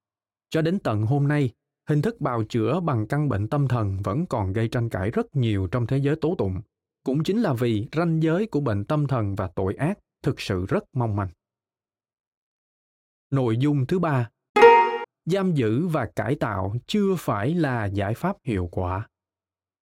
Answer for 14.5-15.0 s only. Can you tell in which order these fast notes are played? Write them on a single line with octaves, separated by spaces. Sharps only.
G#4 F#4 A#4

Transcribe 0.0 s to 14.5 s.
Cho đến tận hôm nay, hình thức bào chữa bằng căn bệnh tâm thần vẫn còn gây tranh cãi rất nhiều trong thế giới tố tụng. Cũng chính là vì ranh giới của bệnh tâm thần và tội ác thực sự rất mong manh. Nội dung thứ ba,